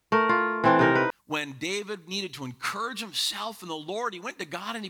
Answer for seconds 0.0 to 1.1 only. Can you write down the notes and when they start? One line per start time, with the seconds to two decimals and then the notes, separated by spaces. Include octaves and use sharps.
0.12 A3 A#4
0.29 F4
0.64 E3 C4 D4
0.79 C3 D#4 A#4
0.95 B4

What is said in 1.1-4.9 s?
when David needed to encourage himself in the Lord, he went to God and he